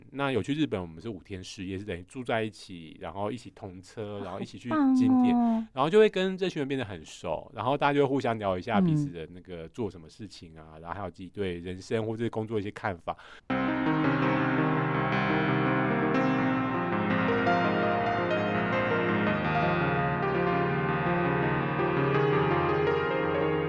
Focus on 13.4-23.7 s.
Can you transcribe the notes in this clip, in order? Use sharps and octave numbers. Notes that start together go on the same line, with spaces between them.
C2 C4
C2 D#4
D#3 D#4
C3 C#4
C2 C4
C2
D#3
C3
C2
C2
D#3
C3
C2 C4
C2
A#3
D#3
C4
C3
A#1
A#1
F3
G#2
A#1 C4
A#1 A#4
F3 F5
G#2 D#5
A#1 D#5
A#1
F5
F3
D#5
G#2
A#1
A#1 C5
F3 A#4
G#2
D#2 D#5
D#2
F5
F3 D#5
C#3
D#2
D#2
G4
F3
F4
C#3
D#2
D#2
F3
C#3
D#2 D#4
D#2
F3 G4
C#3
D#3 G#4
F2 G4
F2 F4
D#3 G#4
D#3 A#4
F2
C5
F2
C#5
D#3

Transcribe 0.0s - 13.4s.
那有去日本，我们是五天四夜，是等于住在一起，然后一起同车，然后一起去棒景点，哦然后就会跟这群人变得很熟，然后大家就会互相聊一下嗯彼此的那个做什么事情啊，然后还有自己对人生或者是工作一些看法。